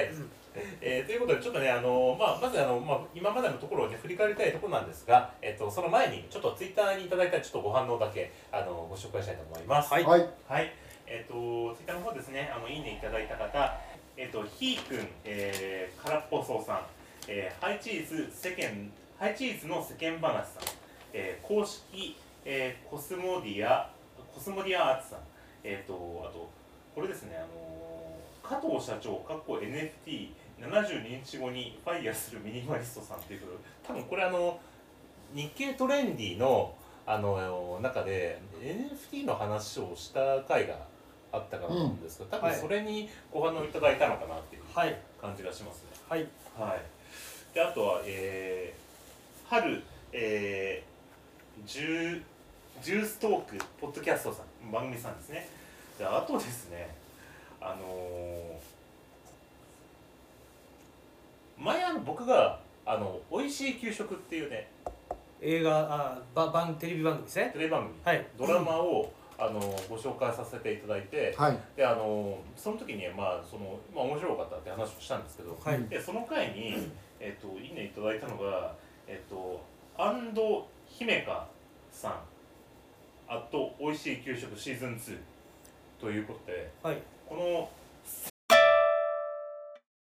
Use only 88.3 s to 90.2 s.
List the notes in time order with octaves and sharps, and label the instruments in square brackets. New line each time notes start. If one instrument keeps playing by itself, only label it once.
[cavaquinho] D5 E5 D6